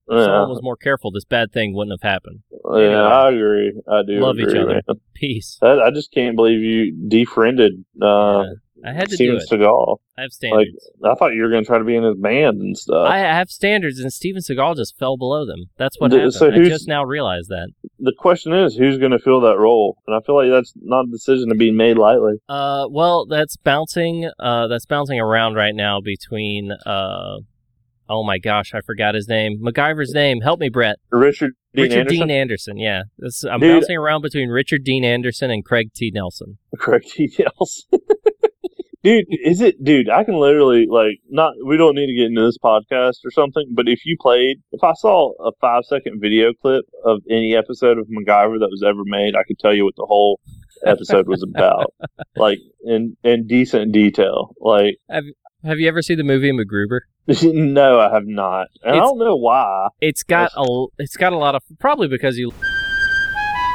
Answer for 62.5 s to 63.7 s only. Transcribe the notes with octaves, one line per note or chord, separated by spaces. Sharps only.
G6
G#5
B5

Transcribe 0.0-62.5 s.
If Yeah. someone was more careful, this bad thing wouldn't have happened. Yeah, Anyway. I agree. I do Love each other. man. Peace. That, I just can't believe you defriended uh, Yeah, I had to Steven do it. Seagal. I have standards. Like I thought you were going to try to be in his band and stuff. I have standards, and Steven Seagal just fell below them. That's what The- happened. so I just now realized that. the question is, who's going to fill that role? And I feel like that's not a decision to be made lightly. Uh, well, that's bouncing. Uh, that's bouncing around right now between. Uh, oh my gosh, I forgot his name. MacGyver's name. Help me, Brett. Richard Dean Richard Anderson, Dean Anderson. Yeah, This- I'm Dude. bouncing around between Richard Dean Anderson and Craig T. Nelson. Craig T. details. dude, is it? Dude, I can literally like not. We don't need to get into this podcast or something. But if you played, if I saw a five second video clip of any episode of MacGyver that was ever made, I could tell you what the whole episode was about, like in in decent detail. Like, Have you ever seen the movie MacGruber? no, I have not, and I don't know why. It's got a it's got a lot of probably because you